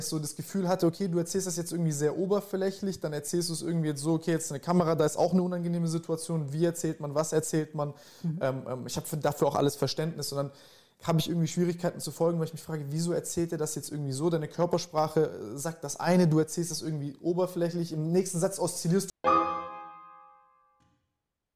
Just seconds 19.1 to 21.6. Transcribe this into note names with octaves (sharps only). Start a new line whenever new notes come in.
C5 G#5 D6 D#6